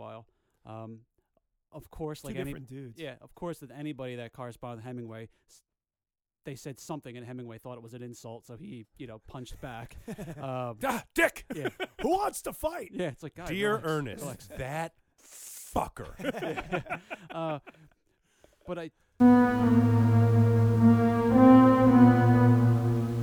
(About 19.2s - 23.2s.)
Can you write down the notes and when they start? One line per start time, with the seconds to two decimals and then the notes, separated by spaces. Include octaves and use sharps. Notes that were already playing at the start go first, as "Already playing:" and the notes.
Already playing: A2 B3
19.68 A#3
20.78 A#3
21.34 A#2 C4
21.90 B3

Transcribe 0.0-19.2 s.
while. Um, of course, Two like any dudes. yeah, of course, that anybody that corresponded with Hemingway, they said something, and Hemingway thought it was an insult, so he, you know, punched back. um, Ah, Dick! yeah, Who wants to fight? yeah, it's like, guys, Dear relax, Ernest, relax. that fucker. uh, but I,